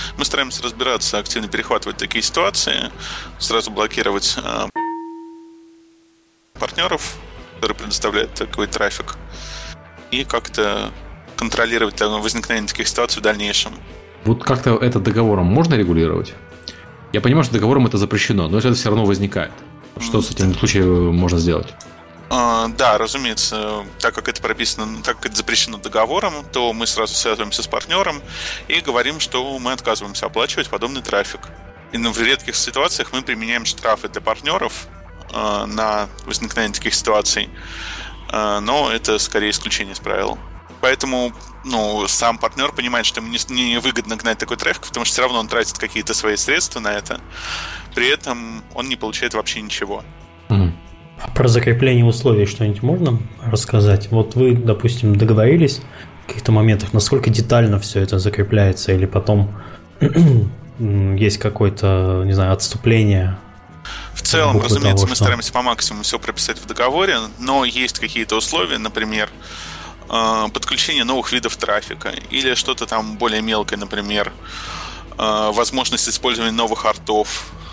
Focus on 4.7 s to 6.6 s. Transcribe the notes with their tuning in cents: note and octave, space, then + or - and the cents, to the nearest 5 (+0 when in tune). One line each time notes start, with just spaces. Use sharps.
E4 +0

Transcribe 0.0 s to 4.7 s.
Мы стараемся разбираться, активно перехватывать такие ситуации, сразу блокировать э,